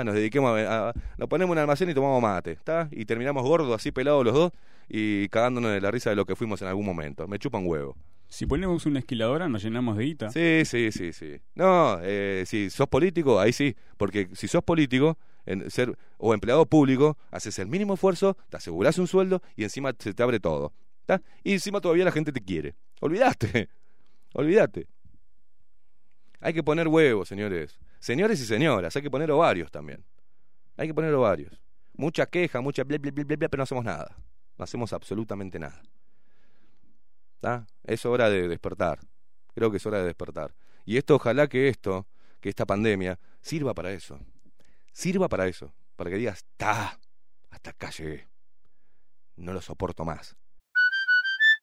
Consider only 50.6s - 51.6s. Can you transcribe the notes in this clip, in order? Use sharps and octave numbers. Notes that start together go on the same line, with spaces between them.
F#6
G6
F#6
G6
A6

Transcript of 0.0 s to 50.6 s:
Nos dediquemos a, a- Nos ponemos en un almacén y tomamos mate. ¿está? Y terminamos gordos, así pelados los dos y cagándonos de la risa de lo que fuimos en algún momento. Me chupa un huevo. Si ponemos una esquiladora, nos llenamos de guita. Sí, sí, sí, sí. No, eh, si sos político, ahí sí. Porque si sos político en ser, o empleado público, haces el mínimo esfuerzo, te aseguras un sueldo y encima se te abre todo. Y encima todavía la gente te quiere. Olvidaste. Olvídate. Hay que poner huevos, señores. Señores y señoras, hay que poner ovarios también. Hay que poner ovarios. Mucha queja, mucha bla, bla, bla, bla, pero no hacemos nada. No hacemos absolutamente nada. ¿Tá? Es hora de despertar. Creo que es hora de despertar. Y esto, ojalá que esto, que esta pandemia, sirva para eso. Sirva para eso. Para que digas, está, hasta acá llegué. No lo soporto más.